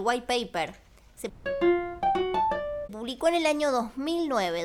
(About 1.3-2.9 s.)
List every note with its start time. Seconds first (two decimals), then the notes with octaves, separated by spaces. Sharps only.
1.46 C#5
1.61 F4
2.03 G5
2.15 F#4
2.34 A5
2.51 D5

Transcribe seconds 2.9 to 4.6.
publicó en el año 2009